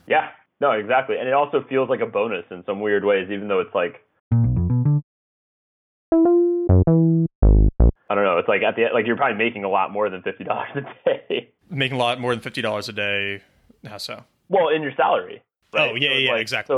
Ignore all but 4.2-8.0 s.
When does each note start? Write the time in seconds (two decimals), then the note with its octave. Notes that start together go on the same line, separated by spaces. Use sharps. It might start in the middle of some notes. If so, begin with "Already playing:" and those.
4.32 A#2
4.44 B1
4.56 F2
4.70 B2
4.85 D3
6.12 E4
6.25 F4
6.69 F#2
6.87 E3
7.42 G#1
7.80 A#1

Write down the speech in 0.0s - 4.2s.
Yeah. No, exactly. And it also feels like a bonus in some weird ways, even though it's like